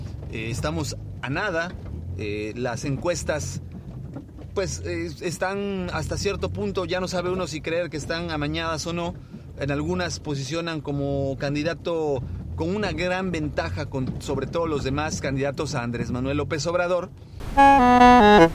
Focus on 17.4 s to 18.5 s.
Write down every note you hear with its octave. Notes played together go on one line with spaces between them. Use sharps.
C#4
B3
B3
G#3
E3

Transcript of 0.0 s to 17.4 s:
estamos a nada, las encuestas pues están hasta cierto punto, ya no sabe uno si creer que están amañadas o no. En algunas posicionan como candidato con una gran ventaja con, sobre todos los demás candidatos a Andrés Manuel López Obrador.